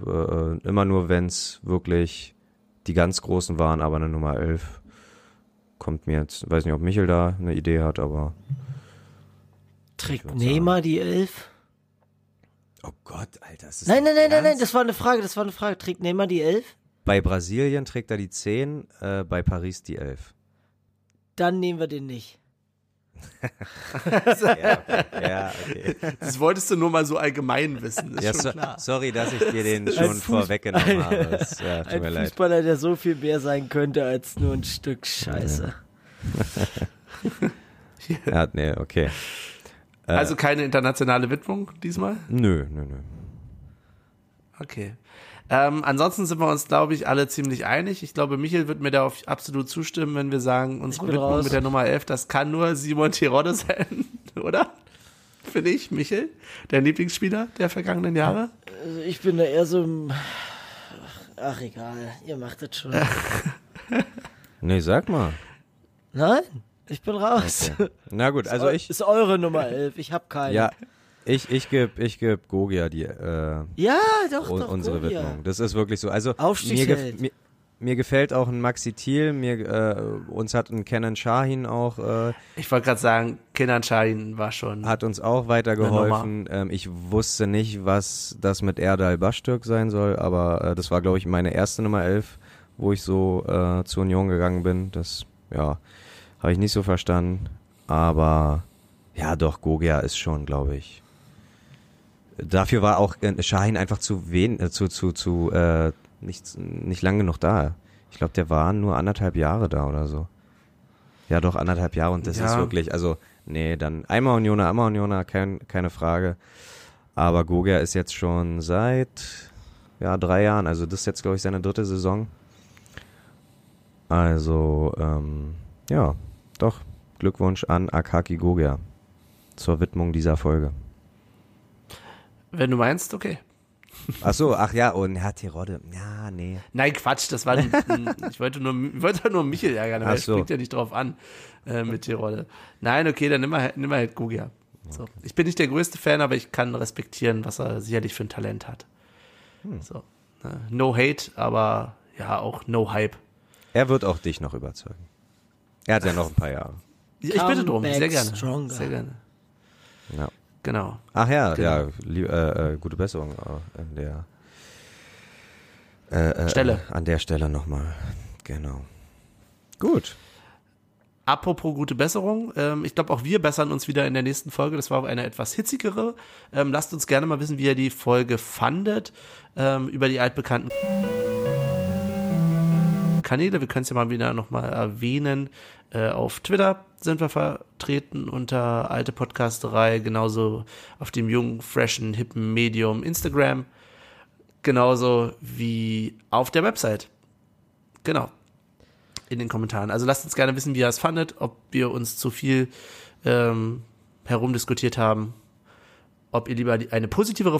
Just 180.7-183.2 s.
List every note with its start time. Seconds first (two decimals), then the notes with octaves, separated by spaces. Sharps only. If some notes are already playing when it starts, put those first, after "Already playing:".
Already playing: C#5
180.83 G3
181.03 A2 B4
181.25 A2
181.45 C#3 C#5
181.67 F#2
181.88 G3
182.09 G3
182.30 E3
182.51 E3
182.72 G3
182.94 E3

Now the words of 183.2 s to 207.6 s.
Kanäle. Wir können es ja mal wieder nochmal erwähnen. Äh, auf Twitter sind wir vertreten unter alte Podcasterei, genauso auf dem jungen, freshen, hippen Medium Instagram, genauso wie auf der Website. Genau in den Kommentaren. Also lasst uns gerne wissen, wie ihr es fandet, ob wir uns zu viel ähm, herumdiskutiert haben, ob ihr lieber eine positivere